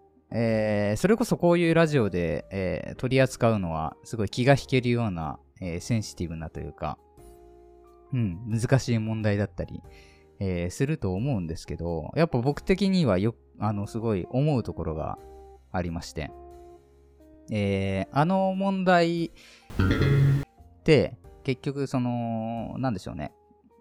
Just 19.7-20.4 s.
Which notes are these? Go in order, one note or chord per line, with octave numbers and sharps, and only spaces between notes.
F#2
A2
C#3